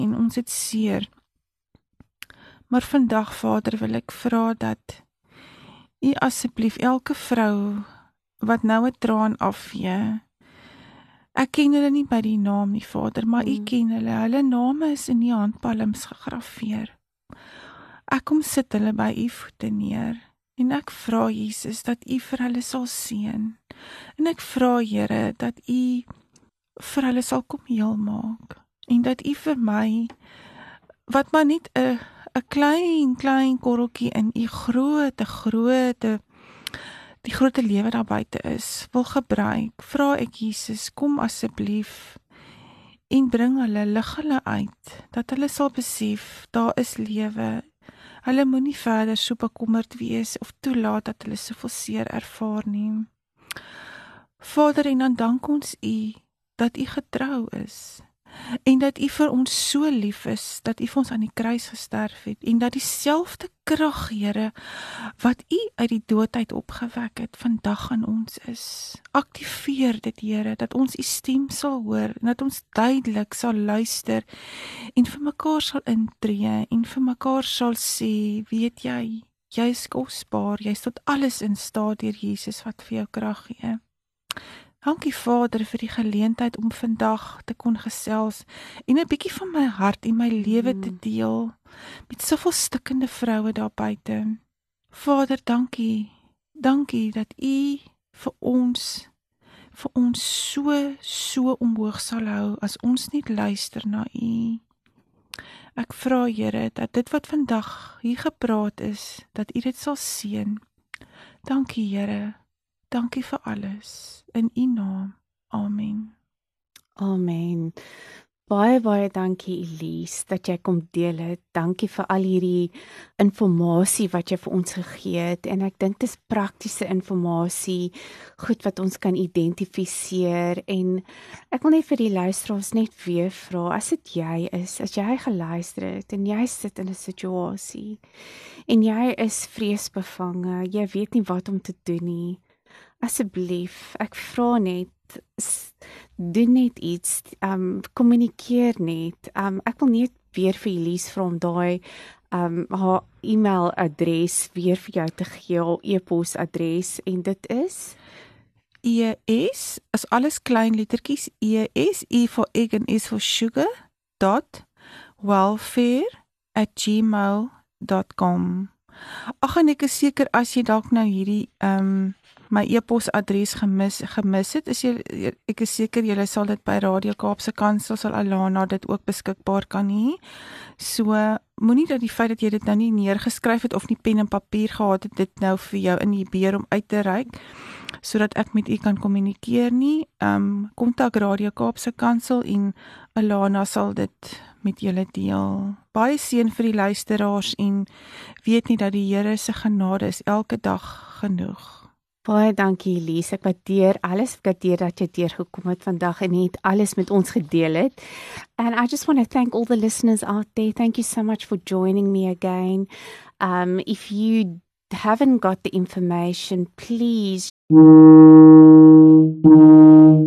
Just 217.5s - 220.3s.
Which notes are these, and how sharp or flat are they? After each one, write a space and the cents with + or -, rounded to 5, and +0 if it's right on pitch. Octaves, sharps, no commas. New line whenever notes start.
D#3 +20
D#3 +0